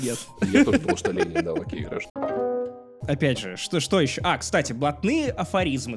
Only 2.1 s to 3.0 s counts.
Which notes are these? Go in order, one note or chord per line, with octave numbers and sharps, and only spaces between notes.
C#4
D#5
G4
B3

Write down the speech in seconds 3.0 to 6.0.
Опять же, что, что еще? А, кстати, блатные афоризмы.